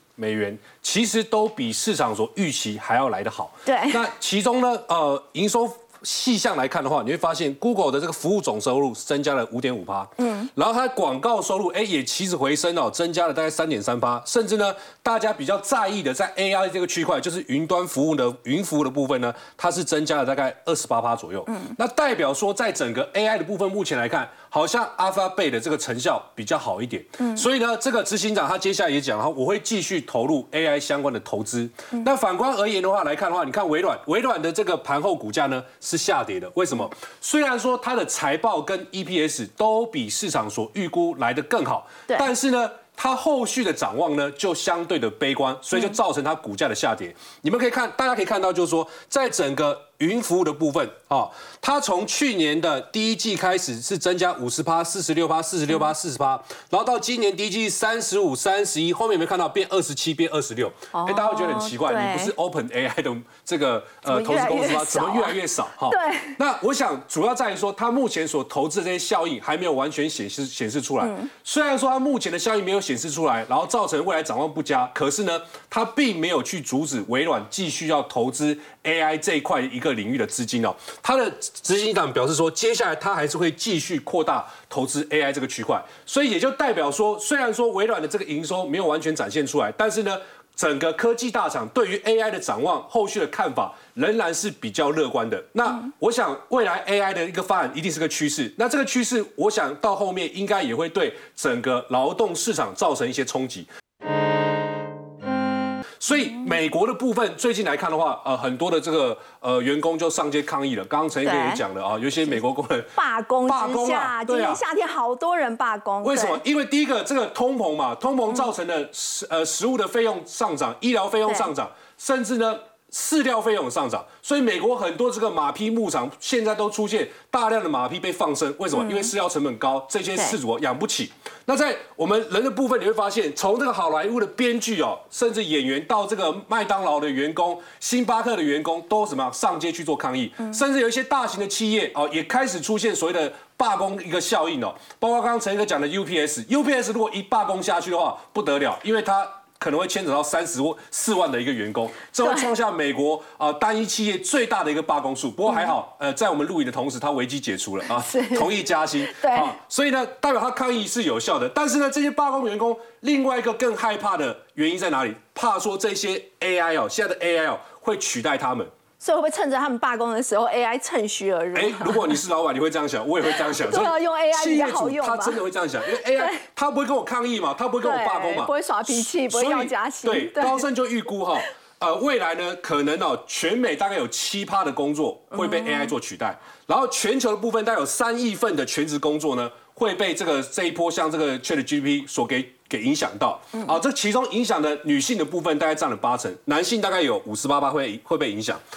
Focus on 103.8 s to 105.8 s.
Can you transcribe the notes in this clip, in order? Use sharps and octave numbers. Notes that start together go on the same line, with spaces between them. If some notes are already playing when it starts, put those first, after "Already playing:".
D3 G#3 D#4 C5
G#2 C4 F6